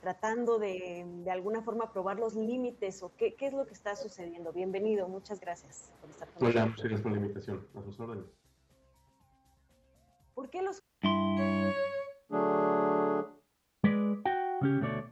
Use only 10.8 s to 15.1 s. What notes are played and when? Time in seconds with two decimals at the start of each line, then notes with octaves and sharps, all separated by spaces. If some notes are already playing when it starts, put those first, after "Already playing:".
11.04 G2 E4 C6
11.38 C#5
12.32 D3 F#3 A3 D4 G#4
13.84 G#3 B4 D5
14.25 F#4 G5
14.61 C#3 C#4 G4
14.80 D2 B2 A3 C#5 D5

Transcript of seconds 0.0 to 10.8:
tratando de, de alguna forma probar los límites o qué, qué, es lo que está sucediendo. Bienvenido, muchas gracias por estar con Hola, muchas gracias por la invitación. A sus órdenes. ¿Por qué los